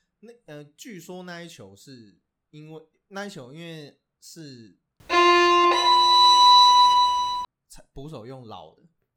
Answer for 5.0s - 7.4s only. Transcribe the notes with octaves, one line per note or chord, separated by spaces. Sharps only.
F4
B5